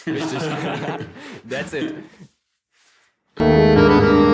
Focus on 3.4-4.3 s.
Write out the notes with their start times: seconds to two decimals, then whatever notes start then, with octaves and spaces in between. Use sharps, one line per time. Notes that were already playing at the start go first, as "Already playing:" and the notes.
Already playing: D#2 A3
3.55 G#3
3.76 G2 A#3
3.89 B3
3.98 G2 A#3